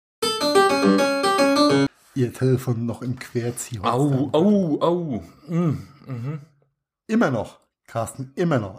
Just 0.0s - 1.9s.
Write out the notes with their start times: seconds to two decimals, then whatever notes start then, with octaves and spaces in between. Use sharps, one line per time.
0.23 A4
0.41 D4
0.55 G4
0.70 C#4
0.83 G2
0.98 C#4
1.23 G4
1.38 C#4
1.56 D4
1.70 C#3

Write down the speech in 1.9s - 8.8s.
ihr Telefon noch im Querziehen. Au, au, au. Mm, mhm. Immer noch, Carsten, immer noch.